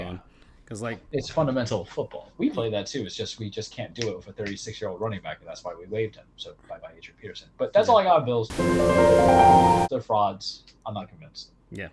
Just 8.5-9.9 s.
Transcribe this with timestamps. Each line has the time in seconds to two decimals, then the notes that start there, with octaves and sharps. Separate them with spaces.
8.58 F2 F3 C5
8.68 C5
8.79 D5
8.88 F2 F3 C5
8.98 A#4
9.08 C5
9.18 F2 F3 F5
9.28 G5
9.39 G5
9.48 F2 F3 A#5
9.63 A#5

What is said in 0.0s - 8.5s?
going. Because like it's fundamental football. We play that too. It's just we just can't do it with a 36 year old running back, and that's why we waived him. So bye bye Adrian Peterson. But that's all I got. Bills.